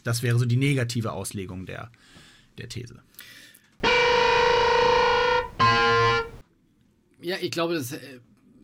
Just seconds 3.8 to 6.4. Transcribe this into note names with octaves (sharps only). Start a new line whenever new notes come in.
A#4 B4
A#4 C6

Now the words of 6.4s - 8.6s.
Ja, ich glaube, das, äh,